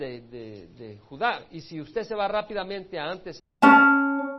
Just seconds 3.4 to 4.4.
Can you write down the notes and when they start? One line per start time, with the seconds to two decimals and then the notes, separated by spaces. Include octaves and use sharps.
3.62 C#4 A5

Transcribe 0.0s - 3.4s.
de, Judá. Y si usted se va rápidamente antes